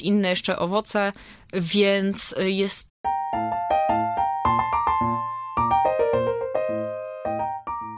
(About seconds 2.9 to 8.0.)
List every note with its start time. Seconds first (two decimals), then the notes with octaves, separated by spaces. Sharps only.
3.04 G5 A#5
3.33 A2 F5 A5
3.52 F5 A5
3.70 D#5 G5
3.89 A2 F5 A5
4.17 G5 A#5
4.45 A#2 A5 C6
4.59 A5 C6
4.73 A#5 D6
4.87 A5 C6
5.01 A#2
5.57 A#2 A#5 D6
5.71 G5 A#5
5.85 C5 D#5
5.99 A#4 D5
6.13 A#2 C5
6.27 A#4
6.41 C5
6.54 C5 D#5
6.69 A2
7.25 A2 D#5 G5
7.39 G5 A#5
7.67 A#5 D6
7.81 A2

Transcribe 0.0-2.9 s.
inne jeszcze owoce, więc jest